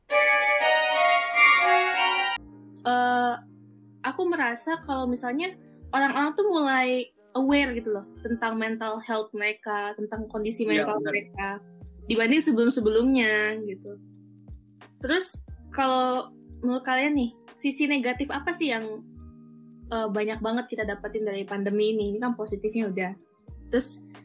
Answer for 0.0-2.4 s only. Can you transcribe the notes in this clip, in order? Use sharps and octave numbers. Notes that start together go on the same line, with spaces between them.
D5 G#5 B6 C#7
D#5 F#5 A#5
F5 C#6 A#6
C#6 D6 F6 A#6 C7 D7
F#4 F5 G#5
G5 A#5 B5 F6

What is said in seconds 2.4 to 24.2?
eh aku merasa kalau misalnya orang-orang tuh mulai aware gitu loh tentang mental health mereka tentang kondisi Iya, mental benar. mereka dibanding sebelum-sebelumnya gitu. Terus kalau menurut kalian nih sisi negatif apa sih yang eh, banyak banget kita dapetin dari pandemi ini? Ini kan positifnya udah terus